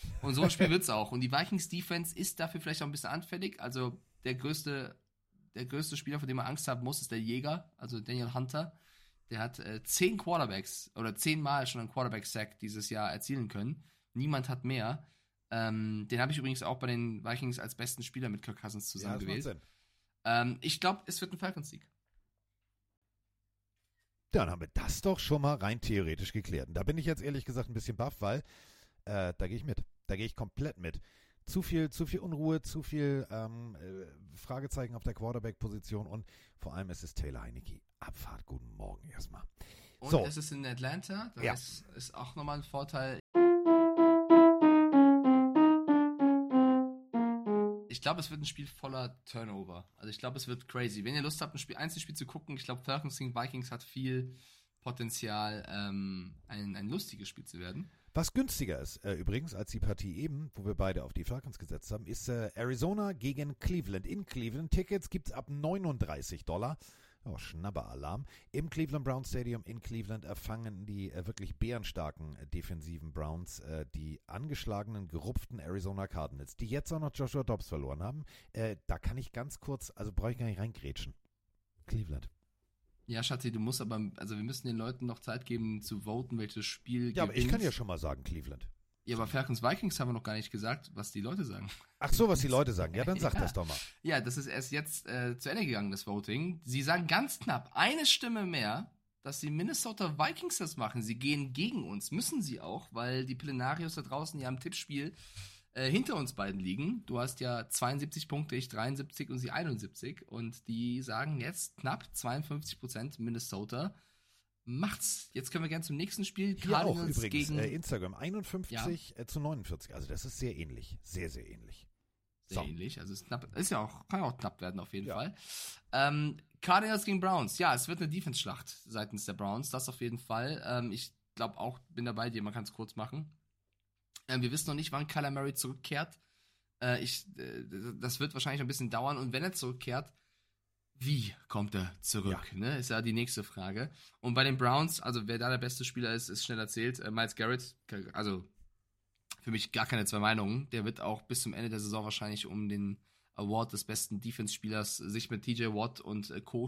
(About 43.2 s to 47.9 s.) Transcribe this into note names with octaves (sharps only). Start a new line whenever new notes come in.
F4
E4
E4
E4
D#4
C#4
C4
D#4
D4
C#4
C4
A#3
G#3